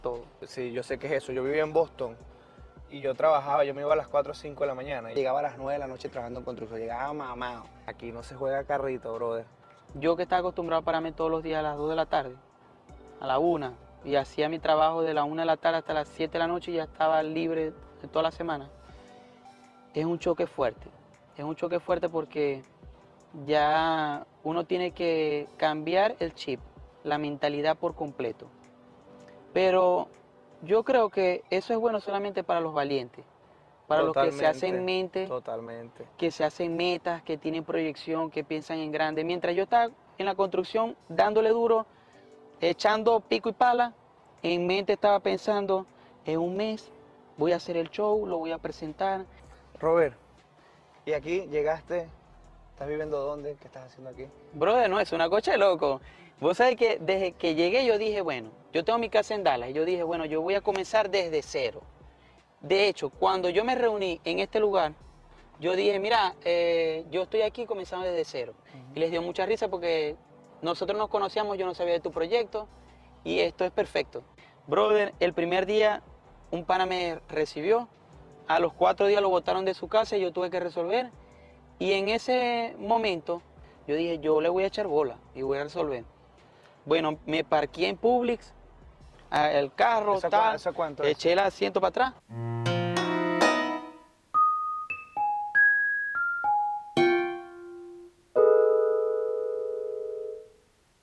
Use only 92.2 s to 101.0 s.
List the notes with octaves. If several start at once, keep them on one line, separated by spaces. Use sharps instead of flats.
A#2
F3
D#4 E4 F#4
B3 D#5
D#6
E7
G#5
G#6
F6
G#5
F4 G5 C#6
G#4 A4 B4 D#5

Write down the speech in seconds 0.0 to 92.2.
todo. Sí, yo sé que es eso. Yo vivía en Boston y yo trabajaba, yo me iba a las 4 o 5 de la mañana. Llegaba a las 9 de la noche trabajando en construcción. Llegaba mamado. Aquí no se juega carrito, brother. Yo que estaba acostumbrado a pararme todos los días a las 2 de la tarde, a la 1, y hacía mi trabajo de la 1 de la tarde hasta las 7 de la noche y ya estaba libre de toda la semana. Es un choque fuerte. Es un choque fuerte porque ya uno tiene que cambiar el chip, la mentalidad por completo. Pero yo creo que eso es bueno solamente para los valientes, para los que se hacen mente Totalmente. que se hacen metas, que tienen proyección, que piensan en grande. Mientras yo estaba en la construcción dándole duro, echando pico y pala, en mente estaba pensando, en un mes voy a hacer el show, lo voy a presentar. Robert, y aquí llegaste, ¿estás viviendo dónde? ¿Qué estás haciendo aquí? Brother, no, es una cocha de loco. Vos sabés que desde que llegué yo dije, bueno, yo tengo mi casa en Dallas y yo dije, bueno, yo voy a comenzar desde cero. De hecho, cuando yo me reuní en este lugar, yo dije, mira, eh, yo estoy aquí comenzando desde cero. Y les dio mucha risa porque nosotros nos conocíamos, yo no sabía de tu proyecto y esto es perfecto. Brother, el primer día un pana me recibió, a los cuatro días lo botaron de su casa y yo tuve que resolver. Y en ese momento yo dije, yo le voy a echar bola y voy a resolver. Bueno, me parqué en Publix, el carro, ¿Eso tal, eso cuánto eché el asiento para atrás.